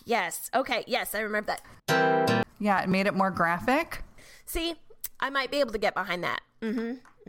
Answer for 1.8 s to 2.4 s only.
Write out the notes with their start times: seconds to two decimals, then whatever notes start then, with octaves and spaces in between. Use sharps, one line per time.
1.88 E3 G3 C4 G4 A#4
2.27 A#2 G3